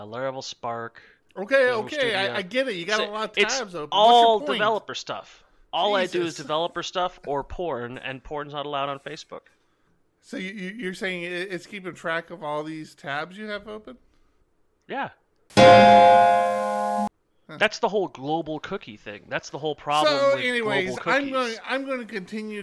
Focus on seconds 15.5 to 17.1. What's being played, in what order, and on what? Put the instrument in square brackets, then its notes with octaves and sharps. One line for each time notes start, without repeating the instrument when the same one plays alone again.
[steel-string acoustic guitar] G#3 C5 F5